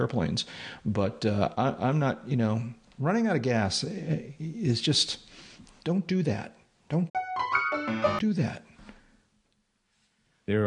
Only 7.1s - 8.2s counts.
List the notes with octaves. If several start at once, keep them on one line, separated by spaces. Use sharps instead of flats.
F#5
B5 C6
C#6 D#6 F6 F#6 C#7
D4 E6
A2
G#1 D5 D#6